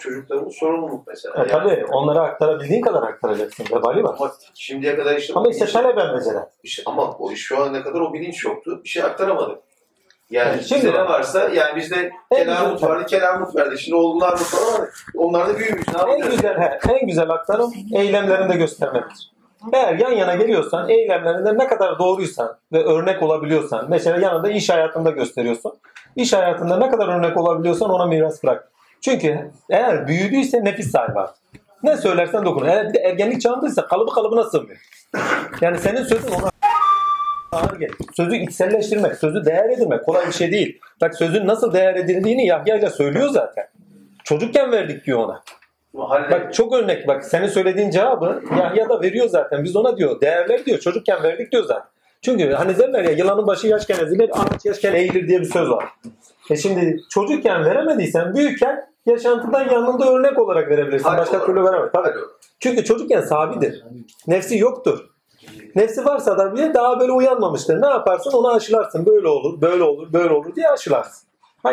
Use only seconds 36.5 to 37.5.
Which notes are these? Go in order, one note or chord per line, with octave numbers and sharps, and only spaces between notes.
G#5
A#5
D#6
D6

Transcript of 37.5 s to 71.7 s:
ağır gelir. Sözü içselleştirmek, sözü değer edinmek kolay bir şey değil. Bak sözün nasıl değer edildiğini Yahya ile söylüyor zaten. Çocukken verdik diyor ona. Bak çok örnek bak senin söylediğin cevabı Yahya da veriyor zaten. Biz ona diyor değerler diyor çocukken verdik diyor zaten. Çünkü hani derler ya yılanın başı yaşken ezilir, ağaç yaşken eğilir diye bir söz var. E şimdi çocukken veremediysen büyükken yaşantıdan yanında örnek olarak verebilirsin. Hal Başka olarak. türlü veremez. Tabii. Olarak. Çünkü çocukken sabidir. Nefsi yoktur. Nefsi varsa da bile daha böyle uyanmamıştır. Ne yaparsın onu aşılarsın. Böyle olur, böyle olur, böyle olur diye aşılarsın. Ha